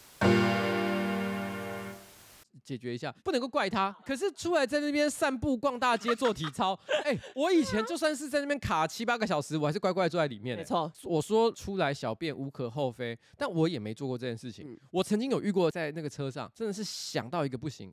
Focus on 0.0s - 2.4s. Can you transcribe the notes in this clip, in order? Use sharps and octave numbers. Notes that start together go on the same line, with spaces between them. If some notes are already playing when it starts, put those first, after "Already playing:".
G2 A#2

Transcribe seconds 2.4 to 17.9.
解决一下，不能够怪他。可是出来在那边散步逛大街，做体操。哎、欸，我以前就算是在那边卡七八个小时，我还是乖乖坐在里面、欸。没错，我说出来小便无可厚非，但我也没做过这件事情。嗯、我曾经有遇过，在那个车上真的是想到一个不行。